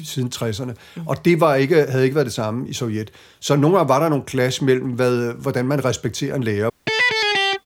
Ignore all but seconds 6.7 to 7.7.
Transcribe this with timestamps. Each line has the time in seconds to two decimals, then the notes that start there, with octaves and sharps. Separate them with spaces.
6.88 A4
6.99 B4
7.11 A4
7.22 G#4
7.35 G4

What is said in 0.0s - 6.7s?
siden 60'erne. Mm. Og det var ikke, havde ikke været det samme i Sovjet. Så nogle gange var der nogle clash mellem, hvad, hvordan man respekterer en lærer, og